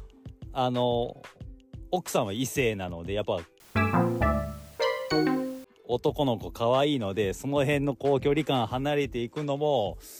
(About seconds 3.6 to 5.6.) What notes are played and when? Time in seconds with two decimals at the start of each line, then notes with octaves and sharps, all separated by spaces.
3.75 G2 A3 E5 G#5 D6 E6
3.93 A#2 F3 B3 C4
4.21 D2 G#2 D5 E5
4.80 A#4 C5 D5 B5 C6
5.10 D#3 F#4 F#5 C#7
5.27 C4